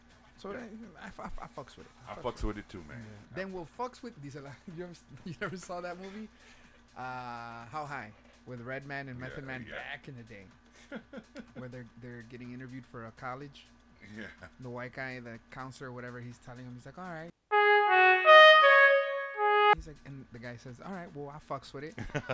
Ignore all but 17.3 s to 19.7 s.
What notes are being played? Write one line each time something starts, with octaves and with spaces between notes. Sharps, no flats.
G#4
F#4
D#5
C#5
G#4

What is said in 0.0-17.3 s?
So Yeah. I, I, I, I fucks with it. I fucks fucks with it too, man. Then we'll fucks with these. You ever you ever saw that movie? Uh, How High with Redman and Method Yeah, Man yeah. back in the day, where they're they're getting interviewed for a college Yeah. The white guy, the counselor, whatever, he's telling him, he's like, all right.